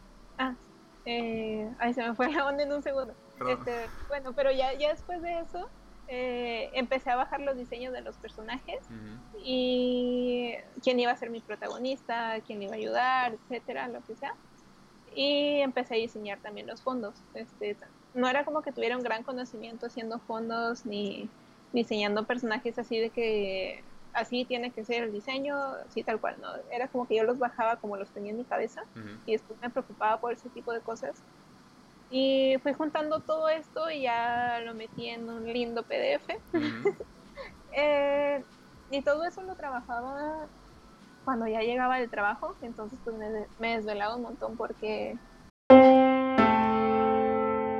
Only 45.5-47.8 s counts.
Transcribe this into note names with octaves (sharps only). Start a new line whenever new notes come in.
C4 C5
A3 A4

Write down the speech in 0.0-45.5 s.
Ah, eh, ay, se me fue la onda en un segundo. Este, bueno, pero ya, ya después de eso eh, empecé a bajar los diseños de los personajes y quién iba a ser mi protagonista, quién iba a ayudar, etcétera, lo que sea. Y empecé a diseñar también los fondos. Este, no era como que tuviera un gran conocimiento haciendo fondos ni diseñando personajes así de que así tiene que ser el diseño, así tal cual, ¿no? Era como que yo los bajaba como los tenía en mi cabeza y después me preocupaba por ese tipo de cosas. Y fui juntando todo esto y ya lo metí en un lindo PDF. Eh, y todo eso lo trabajaba cuando ya llegaba del trabajo, entonces pues me, me desvelaba un montón porque